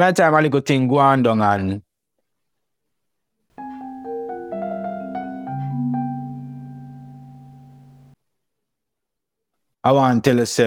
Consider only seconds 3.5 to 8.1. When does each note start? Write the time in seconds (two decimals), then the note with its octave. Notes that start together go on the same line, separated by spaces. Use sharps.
3.58 C4 G#5
3.81 C4 G5
4.05 A#4 G5
4.28 F4 F#5
4.52 G3 E5
4.62 F5
4.71 E5
4.76 G3
4.84 F5
5.00 C4
5.15 F#5
5.24 C4
5.47 C#3 G5
5.71 B3
5.94 B3 G5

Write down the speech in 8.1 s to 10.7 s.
I want to tell you say